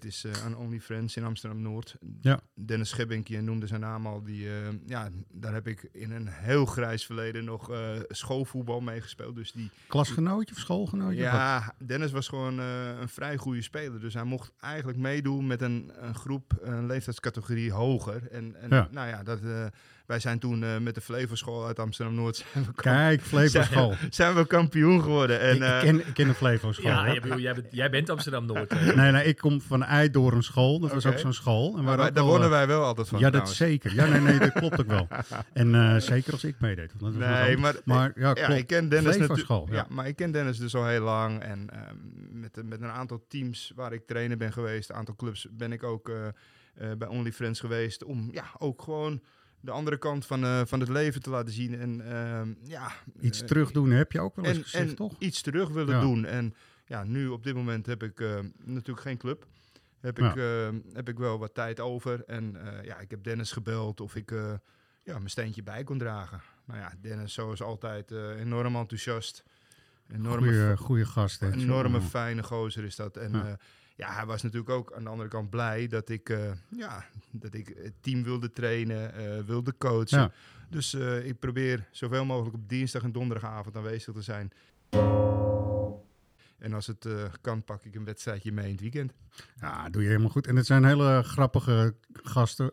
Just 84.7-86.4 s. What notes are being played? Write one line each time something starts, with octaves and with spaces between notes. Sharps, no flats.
F2 G#2 C#4